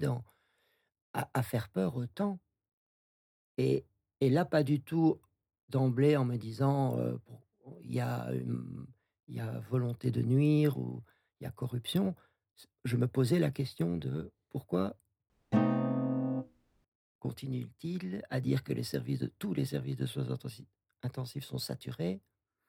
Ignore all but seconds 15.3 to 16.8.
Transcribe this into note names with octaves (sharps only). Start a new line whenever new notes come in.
C3 A3 B3 C4 D#4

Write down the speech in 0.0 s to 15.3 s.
dans, à, faire peur autant? Et, et là, pas du tout d'emblée en me disant il y, y a volonté de nuire ou il y a corruption, je me posais la question de pourquoi